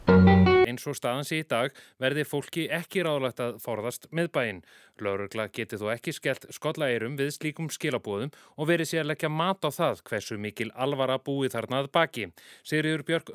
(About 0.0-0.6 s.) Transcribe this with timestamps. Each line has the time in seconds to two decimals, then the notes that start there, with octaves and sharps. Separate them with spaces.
0.08 F#2 A#4
0.27 G4
0.46 F#4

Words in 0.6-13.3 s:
eins og staðansi í dag verði fólki ekki ráðlegt að forðast miðbæinn. Laurugla geti þó ekki skellt skollægirum við slíkum skilabóðum og verið sér að leggja mat á það hversu mikil alvara búið þarnað baki. Sigriður Björk